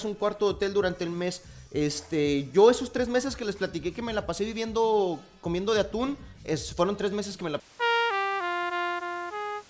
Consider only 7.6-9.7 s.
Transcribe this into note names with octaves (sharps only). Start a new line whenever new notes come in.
A#4
G4
F4
F4
F4
G#4